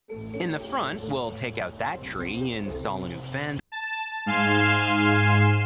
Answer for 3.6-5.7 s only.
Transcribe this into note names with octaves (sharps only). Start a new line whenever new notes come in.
A5
G#2 F5 G#5 C6 C7 E7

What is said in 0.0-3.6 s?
In the front, we'll take out that tree, install a new fence.